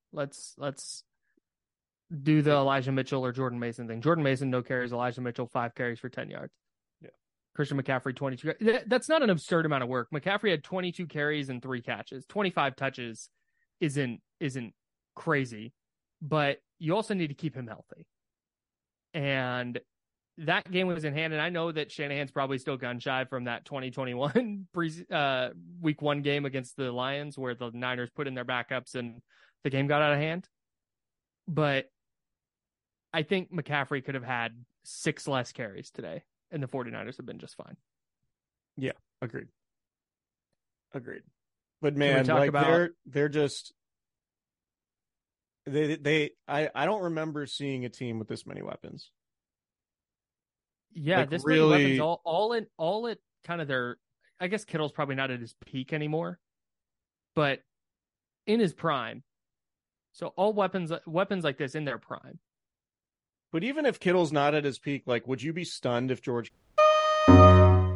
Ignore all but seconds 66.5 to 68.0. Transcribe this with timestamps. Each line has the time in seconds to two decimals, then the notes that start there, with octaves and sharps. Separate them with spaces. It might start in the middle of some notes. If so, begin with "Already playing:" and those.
66.79 D#5
67.28 F#2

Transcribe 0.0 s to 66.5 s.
Let's let's do the Elijah Mitchell or Jordan Mason thing. Jordan Mason, no carries. Elijah Mitchell, five carries for 10 yards. Yeah. Christian McCaffrey, 22. That's not an absurd amount of work. McCaffrey had 22 carries and three catches. 25 touches isn't, isn't crazy, but you also need to keep him healthy. And that game was in hand. And I know that Shanahan's probably still gun shy from that 2021 pre, uh, week one game against the Lions where the Niners put in their backups and the game got out of hand. But I think McCaffrey could have had six less carries today and the 49ers have been just fine. Yeah, agreed. Agreed. But man, like about- they're they're just they they I I don't remember seeing a team with this many weapons. Yeah, Like, this really- many weapons all all in all at kind of their I guess Kittle's probably not at his peak anymore, but in his prime. So all weapons weapons like this in their prime. But even if Kittle's not at his peak, like would you be stunned if George